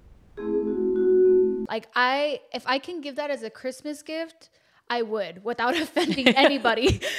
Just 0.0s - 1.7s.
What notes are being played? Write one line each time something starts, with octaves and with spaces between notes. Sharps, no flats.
A3 C4 E4 G#4
F#4
F#4
A3 C4 E4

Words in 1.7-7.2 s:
Like I, if I can give that as a Christmas gift, I would without offending anybody.